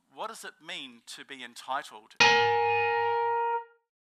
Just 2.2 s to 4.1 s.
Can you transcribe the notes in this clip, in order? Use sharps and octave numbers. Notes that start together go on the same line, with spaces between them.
A#4 G#5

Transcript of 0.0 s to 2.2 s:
what does it mean to be entitled?